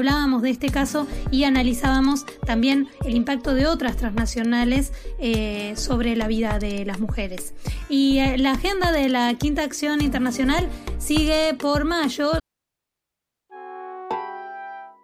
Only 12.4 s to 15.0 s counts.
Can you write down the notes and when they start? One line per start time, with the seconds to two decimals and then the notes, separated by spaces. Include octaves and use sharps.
13.52 C4 F#4 A4 G#5
14.11 G4 G#4 E5 G5 A5 B5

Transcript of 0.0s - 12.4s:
hablábamos de este caso y analizábamos también el impacto de otras transnacionales eh, sobre la vida de las mujeres. Y eh, la agenda de la Quinta Acción Internacional sigue por mayo,